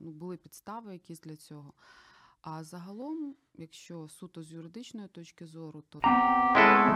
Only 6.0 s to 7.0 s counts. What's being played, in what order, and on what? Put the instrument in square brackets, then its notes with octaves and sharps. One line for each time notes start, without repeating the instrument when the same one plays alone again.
[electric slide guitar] B3 C4 A#5 [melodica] G4
[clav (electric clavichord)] G#3 E4 A4 [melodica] C#4 B4
[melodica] A3